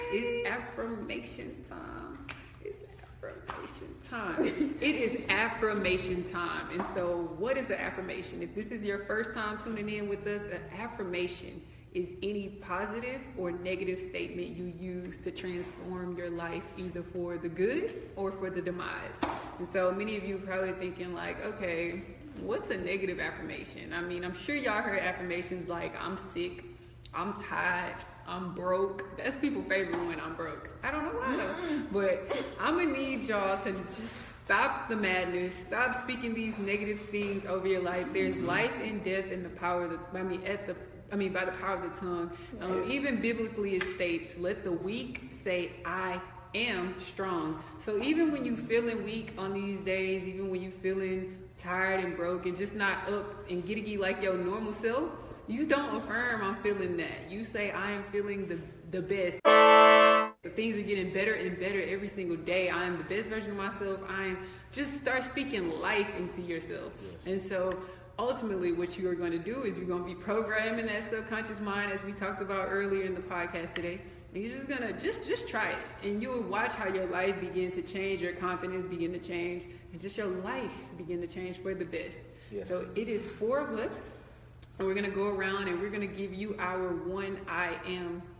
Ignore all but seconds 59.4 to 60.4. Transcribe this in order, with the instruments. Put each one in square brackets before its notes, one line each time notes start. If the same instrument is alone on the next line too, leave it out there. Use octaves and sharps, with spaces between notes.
[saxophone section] A3 E4 A4 C5 D5